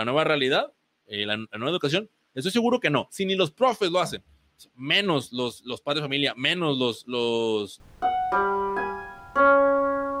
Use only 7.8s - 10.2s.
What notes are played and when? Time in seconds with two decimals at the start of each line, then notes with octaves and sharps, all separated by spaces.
8.02 F#5
8.32 G3
8.76 G#5
9.36 C#4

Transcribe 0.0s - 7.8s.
nueva realidad, eh, la, nueva educación. Estoy seguro que no. Si ni los profes lo hacen, menos los, los padres de familia, menos los, los,